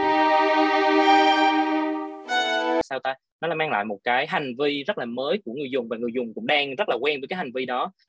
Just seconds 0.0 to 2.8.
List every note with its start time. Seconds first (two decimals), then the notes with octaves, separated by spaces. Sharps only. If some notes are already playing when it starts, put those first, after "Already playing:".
Already playing: D#4 G4
1.00 G5
2.28 B3 E4 A4 F#5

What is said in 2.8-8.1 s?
sao ta? Nó là mang lại một cái hành vi rất là mới của người dùng và người dùng cũng đang rất là quen với cái hành vi đó.